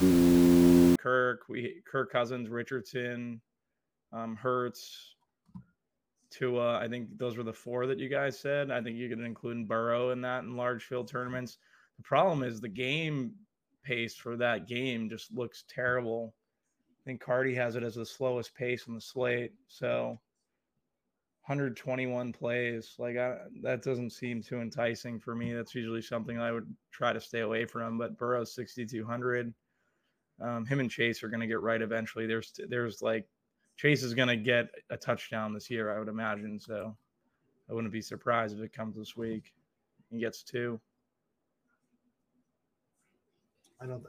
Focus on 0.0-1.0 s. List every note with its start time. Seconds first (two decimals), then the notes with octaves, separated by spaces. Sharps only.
0.01 F#2
0.10 F2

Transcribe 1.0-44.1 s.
Kirk. We Kirk Cousins, Richardson, um, Hurts. Tua. I think those were the four that you guys said. I think you could include Burrow in that in large field tournaments. The problem is the game pace for that game just looks terrible. I think Cardi has it as the slowest pace on the slate. So 121 plays, like I, that doesn't seem too enticing for me. That's usually something I would try to stay away from. But Burrow's 6,200. Um, him and Chase are going to get right eventually. There's there's like Chase is going to get a touchdown this year, I would imagine. So I wouldn't be surprised if it comes this week. He gets two. I don't.